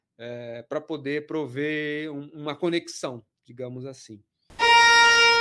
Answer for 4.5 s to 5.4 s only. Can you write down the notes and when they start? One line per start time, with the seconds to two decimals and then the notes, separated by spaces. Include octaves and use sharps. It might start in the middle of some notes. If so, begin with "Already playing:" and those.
4.60 A#4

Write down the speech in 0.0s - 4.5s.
é, para poder prover um, uma conexão, digamos assim.